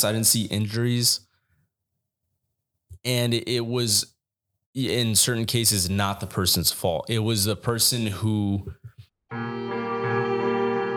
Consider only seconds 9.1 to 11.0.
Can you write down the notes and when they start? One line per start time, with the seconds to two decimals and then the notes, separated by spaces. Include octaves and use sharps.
9.31 A#2 G4
9.68 G3 A#3
10.04 A#2
10.40 G3 A#3
10.76 A#2